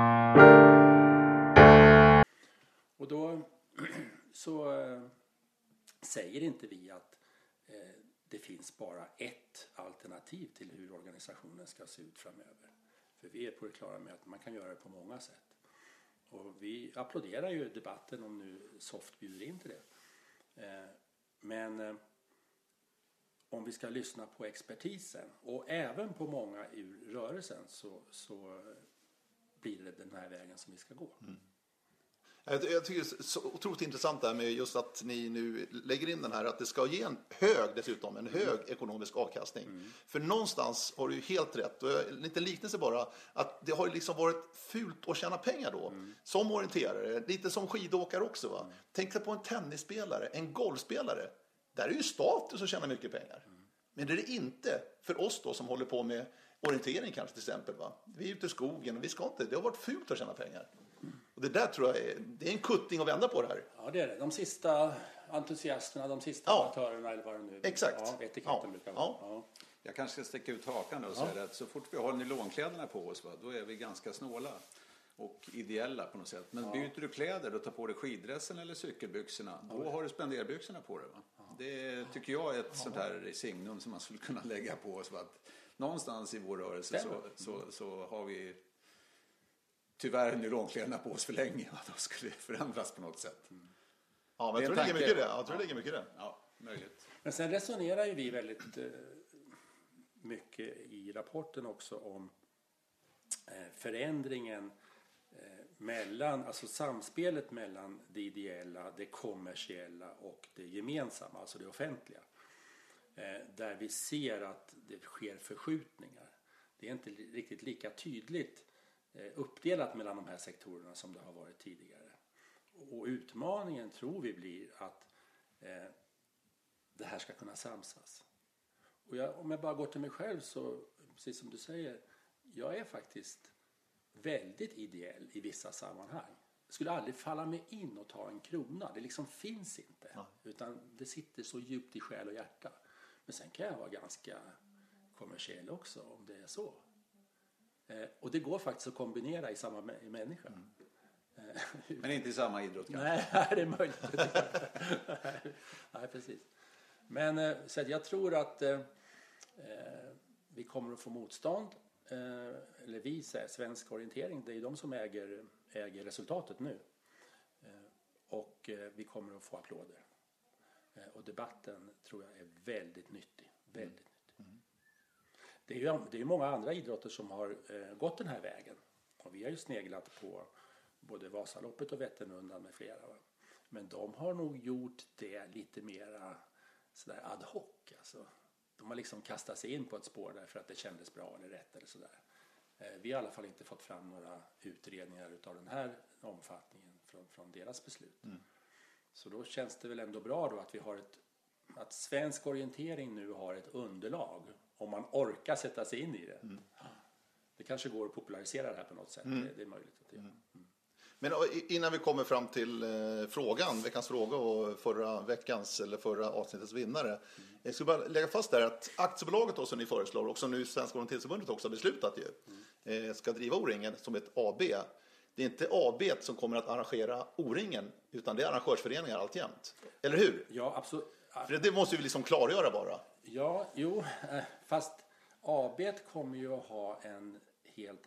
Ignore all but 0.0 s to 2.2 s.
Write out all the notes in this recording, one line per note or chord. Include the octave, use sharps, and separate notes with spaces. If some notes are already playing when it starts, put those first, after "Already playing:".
Already playing: A#2
D3 A3 D4 G4 A#4
D2 D3 A3